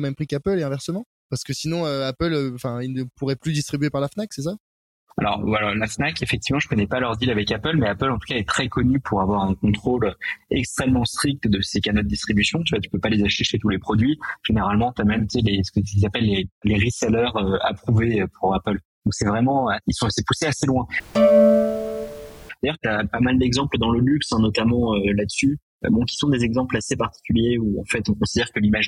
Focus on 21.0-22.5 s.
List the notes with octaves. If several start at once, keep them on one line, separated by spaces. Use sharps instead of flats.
A3 D5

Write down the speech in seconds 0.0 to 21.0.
au même prix qu'Apple et inversement Parce que sinon, euh, Apple, euh, enfin, il ne pourrait plus distribuer par la Fnac, c'est ça? Alors voilà, la Fnac, effectivement, je connais pas leur deal avec Apple, mais Apple en tout cas est très connu pour avoir un contrôle extrêmement strict de ses canaux de distribution. Tu vois, tu peux pas les acheter chez tous les produits. Généralement, tu as même tu sais, les, ce qu'ils appellent les, les resellers euh, approuvés pour Apple. Donc c'est vraiment, ils sont c'est poussé assez loin.